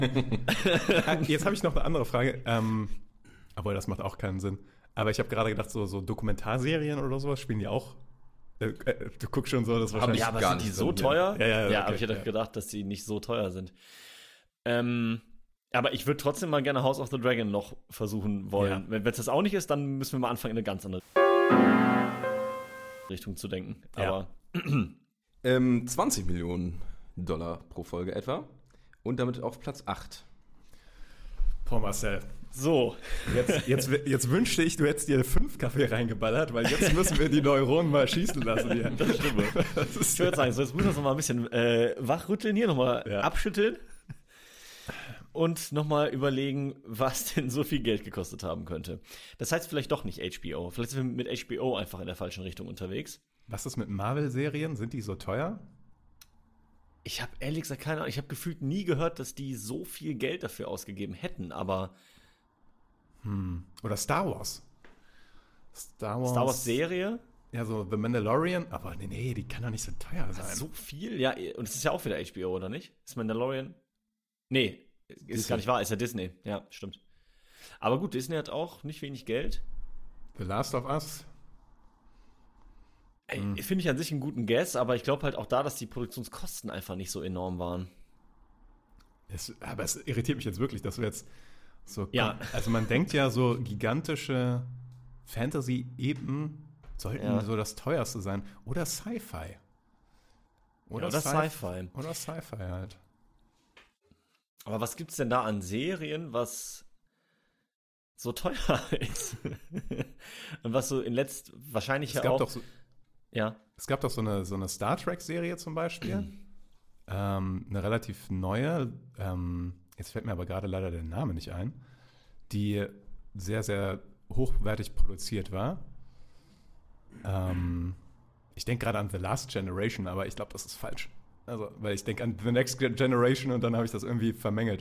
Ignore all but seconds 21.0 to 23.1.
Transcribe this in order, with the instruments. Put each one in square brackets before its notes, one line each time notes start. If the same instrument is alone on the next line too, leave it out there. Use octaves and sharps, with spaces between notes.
[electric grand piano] F4 G4 C#5
G2 B2 A3 C4 D#6
C5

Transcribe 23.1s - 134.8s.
Richtung zu denken. Ja. Aber Ähm, 20 Millionen Dollar pro Folge etwa. Und damit auf Platz 8. Boah, Marcel. so. Jetzt, jetzt, jetzt wünschte ich, du hättest dir fünf Kaffee reingeballert, weil jetzt müssen wir die Neuronen mal schießen lassen hier. Das stimmt. Das ist Ich würde sagen, so jetzt müssen wir uns noch mal ein bisschen äh, wachrütteln hier, nochmal Ja. abschütteln und nochmal überlegen, was denn so viel Geld gekostet haben könnte. Das heißt vielleicht doch nicht HBO. Vielleicht sind wir mit HBO einfach in der falschen Richtung unterwegs. Was ist mit Marvel-Serien? Sind die so teuer? Ich habe ehrlich gesagt keine Ahnung. Ich habe gefühlt nie gehört, dass die so viel Geld dafür ausgegeben hätten. Aber Oder Star Wars? Star Wars. Star Wars Serie, Ja, so The Mandalorian. Aber nee, nee, die kann doch nicht so teuer sein. so viel, ja. Und es ist ja auch wieder HBO, oder nicht? Ist Mandalorian? Nee, ist Disney. gar nicht wahr. Ist ja Disney. Ja, stimmt. Aber gut, Disney hat auch nicht wenig Geld. The Last of Us. Ey, Hm. Finde ich an sich einen guten Guess, aber ich glaube halt auch da, dass die Produktionskosten einfach nicht so enorm waren. Es, aber es irritiert mich jetzt wirklich, dass wir jetzt so. Ja. Also man denkt ja, so gigantische Fantasy-Eben sollten Ja. so das teuerste sein. Oder Sci-Fi. Oder Sci- Sci-Fi. Oder Sci-Fi halt. Aber was gibt's denn da an Serien, was so teuer ist? Und was so in letzt wahrscheinlich Es ja auch. doch so, ja. Es gab doch so eine, so eine Star Trek-Serie zum Beispiel. ähm, eine relativ neue, ähm, jetzt fällt mir aber gerade leider der Name nicht ein, die sehr, sehr hochwertig produziert war. Ähm, ich denke gerade an The Last Generation, aber ich glaube, das ist falsch. Also, weil ich denke an The Next Generation und dann habe ich das irgendwie vermengelt